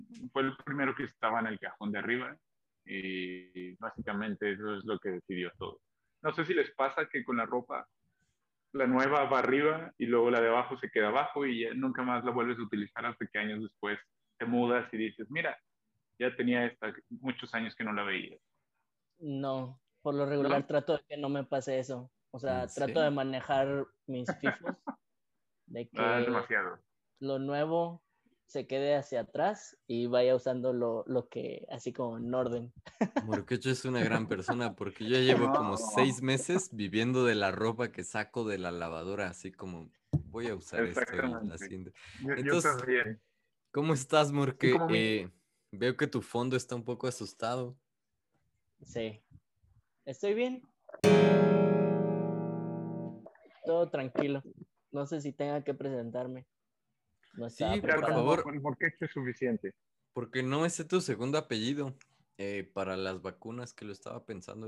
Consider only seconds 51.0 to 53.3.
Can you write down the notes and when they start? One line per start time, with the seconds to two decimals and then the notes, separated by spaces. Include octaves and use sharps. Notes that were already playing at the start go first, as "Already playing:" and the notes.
51.04 A#2 E3 F#3 G3 G#4 C#5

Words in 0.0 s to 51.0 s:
fue el primero que estaba en el cajón de arriba y básicamente eso es lo que decidió todo. No sé si les pasa que con la ropa, la nueva va arriba y luego la de abajo se queda abajo y ya nunca más la vuelves a utilizar hasta que años después te mudas y dices, mira, ya tenía esta muchos años que no la veía. No, por lo regular ¿No? trato de que no me pase eso. O sea, ¿En trato serio? de manejar mis fifos, de que Ah, demasiado. lo nuevo se quede hacia atrás y vaya usando lo, lo que, así como en orden. Morquecho es una gran persona porque yo llevo como No. seis meses viviendo de la ropa que saco de la lavadora, así como voy a usar esto la siguiente. Yo, yo Entonces- también. ¿Cómo estás, Morque? Sí, Eh, veo que tu fondo está un poco asustado. Sí. Estoy bien,